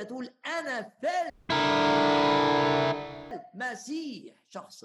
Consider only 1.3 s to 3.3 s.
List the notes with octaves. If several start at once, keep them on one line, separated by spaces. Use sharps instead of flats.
D3 E4 A#4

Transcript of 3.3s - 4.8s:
المسيح شخص